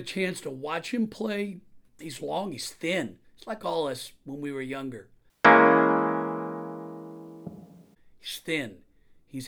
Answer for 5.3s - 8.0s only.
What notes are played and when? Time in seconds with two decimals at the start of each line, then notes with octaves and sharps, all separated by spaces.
5.45 E3 G#3 A#3 C#4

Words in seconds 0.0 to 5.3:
chance to watch him play. He's long, he's thin. It's like all us when we were younger.